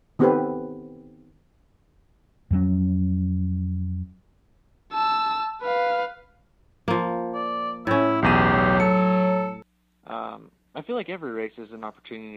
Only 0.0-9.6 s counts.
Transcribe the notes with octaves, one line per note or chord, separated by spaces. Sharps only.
D#3 B3 C4 G4 A4 B4
F2 F#3 C#4
A5 E6
B4 F5
F3 A#3
D5
A2 C#4 E4
B1 E2 G4 D#7
F#3
A4 C#7